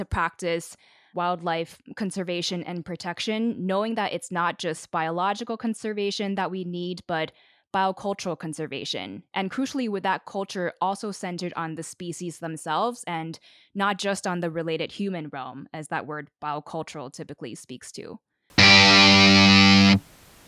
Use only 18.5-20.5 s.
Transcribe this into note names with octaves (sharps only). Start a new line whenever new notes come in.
G2 G4